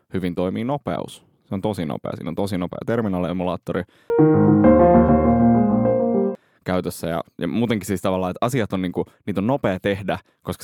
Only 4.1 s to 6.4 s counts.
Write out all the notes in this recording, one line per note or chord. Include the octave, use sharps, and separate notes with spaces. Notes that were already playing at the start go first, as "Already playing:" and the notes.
Already playing: A#4
D#3
G#2
D#3
D#2 C5
F3
D#2
D#2
A#2
A#2
G#3
A#1
A#3 C5
A#3
G3